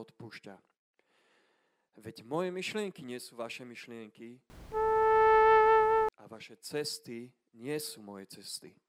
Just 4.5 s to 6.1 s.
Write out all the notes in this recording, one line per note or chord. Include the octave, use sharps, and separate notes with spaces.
A4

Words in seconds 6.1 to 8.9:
a vaše cesty nie sú moje cesty,